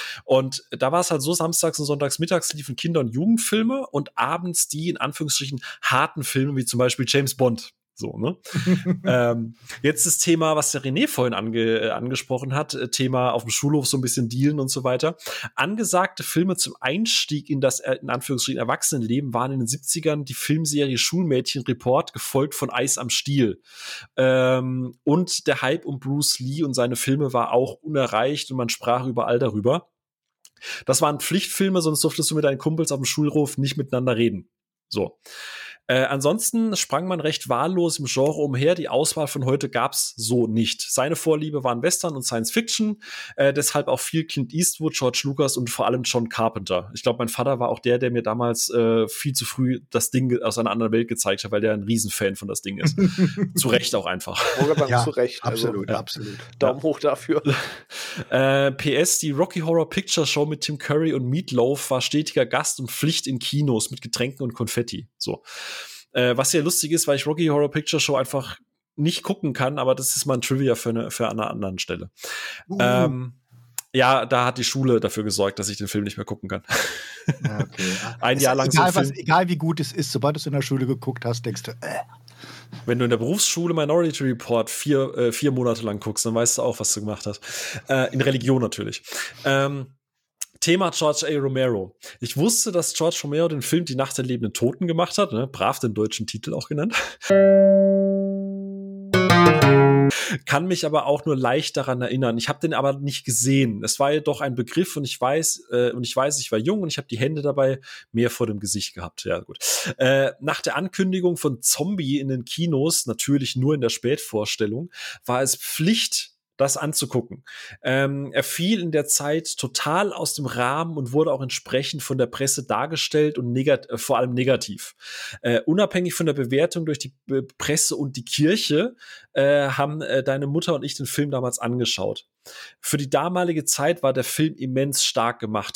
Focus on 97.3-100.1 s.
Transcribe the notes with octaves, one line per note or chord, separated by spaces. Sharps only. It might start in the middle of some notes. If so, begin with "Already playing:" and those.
Already playing: G3
F#3
F3
D#3
C#3